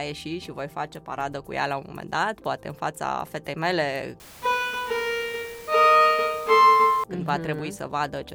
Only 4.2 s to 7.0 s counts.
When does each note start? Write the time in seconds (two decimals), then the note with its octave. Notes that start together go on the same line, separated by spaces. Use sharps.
4.43 B4
4.88 A#4
5.69 A#4 D#5
6.47 A4 C6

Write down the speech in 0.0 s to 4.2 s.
ieși și voi face paradă cu ea la un moment dat, poate în fața fetei mele,